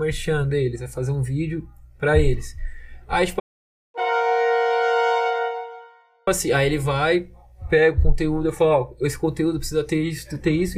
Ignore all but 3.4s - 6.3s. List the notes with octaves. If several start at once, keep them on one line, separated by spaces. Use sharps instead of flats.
A#4 C5 F5 F#5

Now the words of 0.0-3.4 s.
merchan deles, vai fazer um vídeo pra eles. Aí, tipo